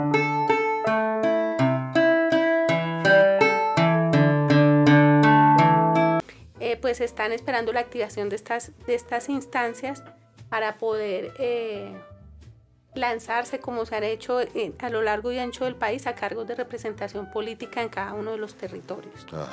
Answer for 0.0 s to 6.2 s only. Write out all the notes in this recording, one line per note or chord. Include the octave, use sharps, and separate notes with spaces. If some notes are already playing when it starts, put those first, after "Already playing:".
Already playing: D3
A4
A4
A3
E4
C3
E4
E4
E3
G3
A4
E3
D3
D3
D3
A3
E3
E4